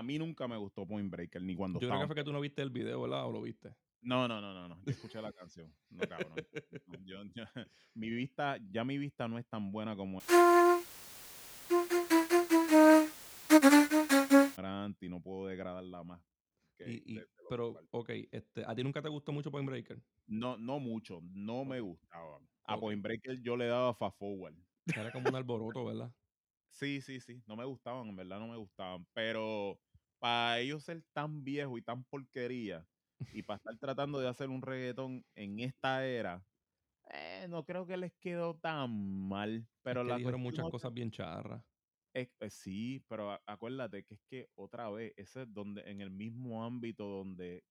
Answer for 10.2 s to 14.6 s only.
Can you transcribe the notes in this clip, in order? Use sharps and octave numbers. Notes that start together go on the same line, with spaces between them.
F4
F4
F4
E4
F4
E4
D#4
D#4
C#4
D4
D#4
C#4
C#4